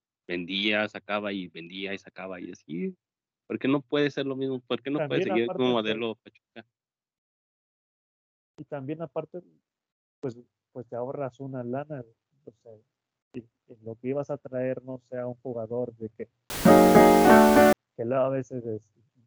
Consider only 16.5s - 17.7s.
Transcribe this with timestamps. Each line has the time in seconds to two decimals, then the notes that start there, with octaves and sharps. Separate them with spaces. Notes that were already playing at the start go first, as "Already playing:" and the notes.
16.65 F#3 A#3 D#4 G#4
16.95 F#3 A#3 D#4 G#4
17.25 A3 D4 F#4
17.56 A3 D4 F#4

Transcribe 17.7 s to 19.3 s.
que luego a veces es,